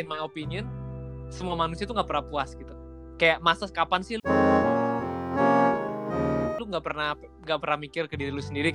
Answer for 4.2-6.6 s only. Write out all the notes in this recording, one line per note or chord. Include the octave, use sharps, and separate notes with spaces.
F2 D#3 G#3 C4 C#5
A#2 F#3 A#3 C#4
F2 C3 F3 C4
C3 F3 A#3 C#4 C#5
C3 D#3 G#3
D#2 C#3 F3 D#5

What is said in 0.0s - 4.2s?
in my opinion, semua manusia tuh nggak pernah puas gitu. Kayak masa kapan sih